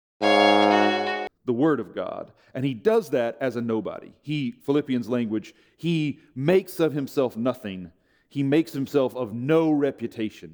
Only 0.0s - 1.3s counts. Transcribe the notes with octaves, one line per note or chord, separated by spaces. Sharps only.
G#2 C#5 F5
F#4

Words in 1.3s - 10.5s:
the word of God. And he does that as a nobody. He, Philippians language, he makes of himself nothing he makes himself of no reputation.